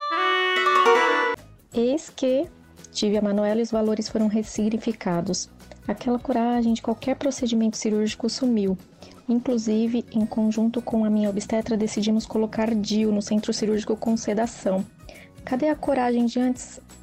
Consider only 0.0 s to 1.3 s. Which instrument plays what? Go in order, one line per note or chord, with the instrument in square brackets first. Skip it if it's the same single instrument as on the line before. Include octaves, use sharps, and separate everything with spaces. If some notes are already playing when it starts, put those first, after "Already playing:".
Already playing: [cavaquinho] D5
[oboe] E4
F#4
[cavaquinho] E5
D5
C#5
[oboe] F#4 [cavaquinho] A#4
[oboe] E4 [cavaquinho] B4
[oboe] D4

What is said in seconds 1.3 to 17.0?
Eis que tive a Manuela e os valores foram ressignificados. Aquela coragem de qualquer procedimento cirúrgico sumiu. Inclusive, em conjunto com a minha obstetra, decidimos colocar DIU no centro cirúrgico com sedação. Cadê a coragem de antes?